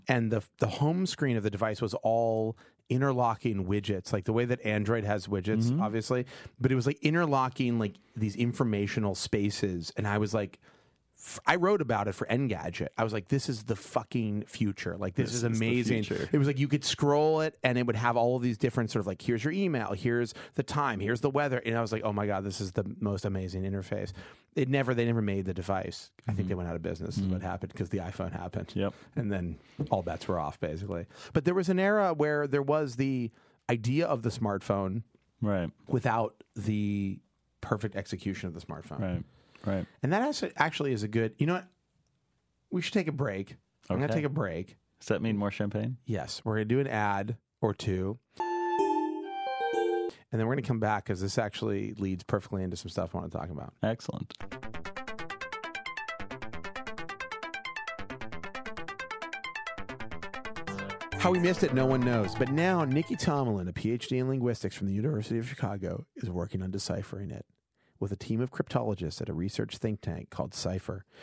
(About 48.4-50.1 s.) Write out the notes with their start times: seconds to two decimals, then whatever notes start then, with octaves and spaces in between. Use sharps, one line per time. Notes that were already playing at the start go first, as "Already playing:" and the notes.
Already playing: F4 A5
48.79 D#4 G4
49.27 G5
49.47 C5
49.61 A#4
49.73 F4 A4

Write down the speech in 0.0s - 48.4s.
and the the home screen of the device was all interlocking widgets like the way that Android has widgets Mm-hmm. obviously but it was like interlocking like these informational spaces and I was like I wrote about it for Engadget. I was like, "This is the fucking future! Like, this, This is is amazing." future. It was like you could scroll it, and it would have all of these different sort of like, "Here's your email, here's the time, here's the weather," and I was like, "Oh my god, this is the most amazing interface." It never, they never made the device. I think they mm-hmm. went out of business. Is what mm-hmm. happened because the iPhone happened. Yep. and then all bets were off basically. But there was an era where there was the idea of the smartphone Right, without the perfect execution of the smartphone. right, right. And that actually, actually is a good. You know what? We should take a break. I'm going to Okay. take a break. Does that mean more champagne? Yes, we're going to do an ad or two,